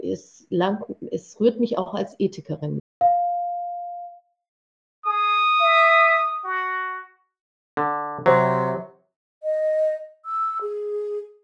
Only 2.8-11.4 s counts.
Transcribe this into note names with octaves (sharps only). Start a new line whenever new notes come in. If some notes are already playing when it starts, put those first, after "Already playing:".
F5
G#4 D#6
E5
F#4
D3
C3 F#3
D#5
E6
G#4